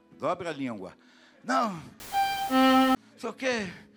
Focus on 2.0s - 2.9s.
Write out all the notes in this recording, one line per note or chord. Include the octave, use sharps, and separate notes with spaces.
G5
C4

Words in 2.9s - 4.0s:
sei o quê.